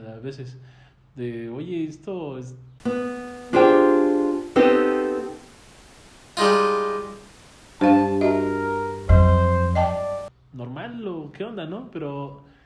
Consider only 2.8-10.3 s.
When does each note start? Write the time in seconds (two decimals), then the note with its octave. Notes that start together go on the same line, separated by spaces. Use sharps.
2.85 B3
3.53 D4 F4 G4 G#4 C5 G5
4.56 B3 C4 D#4 G4 A4 B4
6.37 G3 G#3 D#4 F4
7.81 G2 C5 F5 A5
8.21 F#4 A#4 D#5 E5
9.09 F2 F#3 C5
9.75 D5 D#5 G5 A5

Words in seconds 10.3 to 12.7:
normal o qué onda, ¿no? Pero,